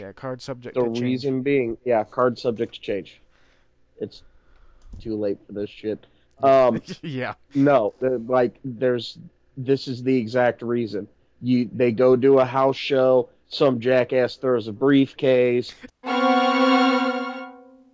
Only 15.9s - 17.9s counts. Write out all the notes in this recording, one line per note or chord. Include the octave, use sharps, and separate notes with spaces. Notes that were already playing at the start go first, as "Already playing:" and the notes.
B3 C4 F#5 C#6 F6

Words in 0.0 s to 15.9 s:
Yeah, card subject the to change. reason being, yeah, card subject to change. It's too late for this shit. Um, yeah. no, like there's this is the exact reason. You they go do a house show. Some jackass throws a briefcase.